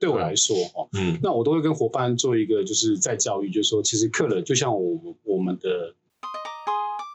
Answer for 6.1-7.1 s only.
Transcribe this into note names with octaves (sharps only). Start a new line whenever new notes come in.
C6 D#6
D#5
A#5 D6
G#4 C6 D#6
D6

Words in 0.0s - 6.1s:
对我来说，哦，嗯，那我都会跟伙伴做一个，就是在教育，就是说，其实客人就像我们我们的